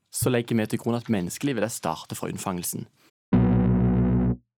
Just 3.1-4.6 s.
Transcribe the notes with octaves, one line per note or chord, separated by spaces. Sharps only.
B1 A#2 F#3 B3